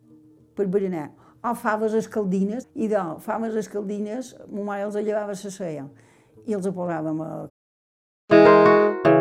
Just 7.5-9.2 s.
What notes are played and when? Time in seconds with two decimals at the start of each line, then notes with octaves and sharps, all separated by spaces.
8.31 E3 G#3
8.45 A#4 C5
8.66 F#4
9.05 C#3 E3